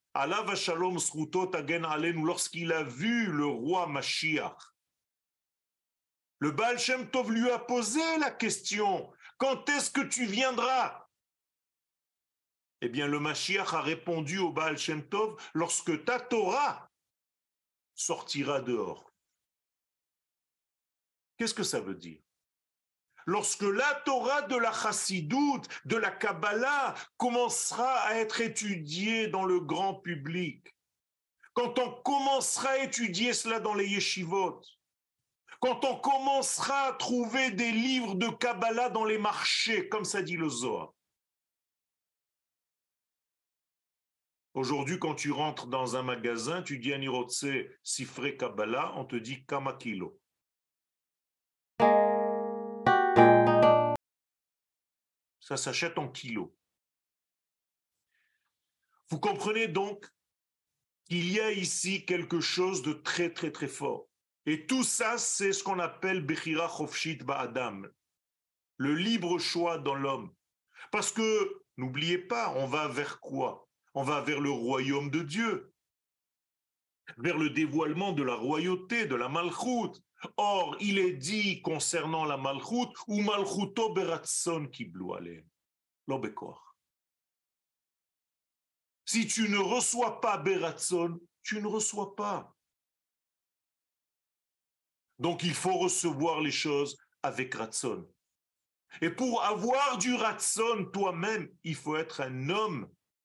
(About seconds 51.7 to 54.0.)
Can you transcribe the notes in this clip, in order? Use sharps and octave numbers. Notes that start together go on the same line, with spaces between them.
G#3 A#3
F#4 G4
A#2 G#3 G5
D#4
D4